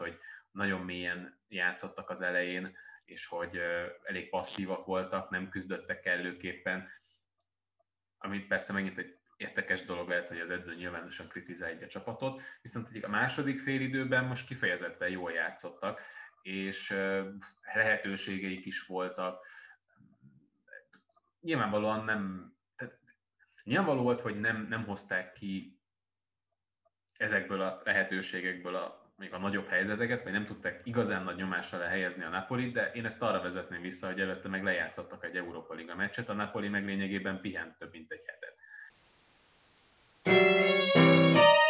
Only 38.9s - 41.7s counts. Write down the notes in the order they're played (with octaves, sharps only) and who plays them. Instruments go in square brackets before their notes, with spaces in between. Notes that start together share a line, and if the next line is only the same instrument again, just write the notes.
[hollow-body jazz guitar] F#3 G3 [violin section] E5 C7
[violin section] C#5
[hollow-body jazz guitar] E3 G3 C4
[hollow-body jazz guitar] D5 [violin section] D#5 A#5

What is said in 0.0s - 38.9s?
hogy nagyon mélyen játszottak az elején, és hogy elég passzívak voltak, nem küzdöttek kellőképpen, ami persze megint egy érdekes dolog lehet, hogy az edző nyilvánosan kritizálja a csapatot, viszont a második félidőben most kifejezetten jól játszottak, és lehetőségeik is voltak. Nyilvánvalóan nem, tehát nyilvánvaló volt, hogy nem, nem hozták ki ezekből a lehetőségekből a még a nagyobb helyzeteket, vagy nem tudták igazán nagy nyomás alá helyezni a Napolit, de én ezt arra vezetném vissza, hogy előtte meg lejátszottak egy Európa Liga meccset, a Napoli meg lényegében pihent több mint egy hetet.